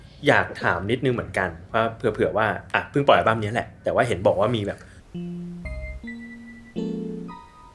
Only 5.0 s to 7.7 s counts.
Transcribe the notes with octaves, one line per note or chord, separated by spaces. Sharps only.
F3
G1 C2 D#5 C7
A#3 B6
F3 G#3 A#3 C#4 A4
A#5 B5 D#6